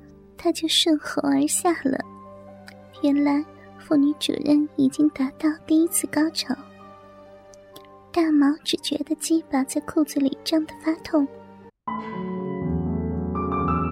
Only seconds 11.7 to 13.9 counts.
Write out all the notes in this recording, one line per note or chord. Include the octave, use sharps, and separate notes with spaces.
A3 B5
F#3
C#3
E2
A3
F#3
C#3 D6
D6
E2
E6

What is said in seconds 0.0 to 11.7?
他就顺喉而下了。原来妇女主任已经达到第一次高潮。大毛只觉得鸡巴在裤子里胀得发痛，